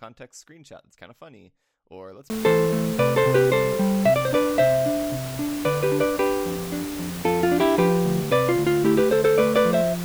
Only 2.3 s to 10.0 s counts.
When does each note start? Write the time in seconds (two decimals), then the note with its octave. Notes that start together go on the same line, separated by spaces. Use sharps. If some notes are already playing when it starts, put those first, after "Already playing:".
Already playing: A3
2.45 E3 A4 C5
2.72 A3
2.98 C3 B4 D5
3.16 A4 C5
3.26 C3
3.34 G4 B4
3.52 G3 A4 C5
3.79 G3
4.05 C3 E5
4.16 D5
4.25 C5
4.33 D4 B4 D5
4.58 C3 C5 E5
4.86 D4
5.12 C3
5.39 D4
5.65 D3 B4 D5
5.83 G4 B4
5.92 D4
6.00 B4 D5
6.19 D4 G4 B4
6.45 F2
6.72 D4
6.99 F2
7.25 F2 F4 A4
7.43 F4
7.52 D4
7.60 E4 G4
7.78 F3 G4 B4
8.05 D2
8.31 C3 B4 D5
8.49 F4
8.58 D2
8.67 F4
8.84 A3 E4 G4
8.97 G4 B4
9.11 D2 A4 C5
9.24 A4 C5
9.38 A3 B4 D5
9.56 B4 D5
9.65 F3
9.73 C5 E5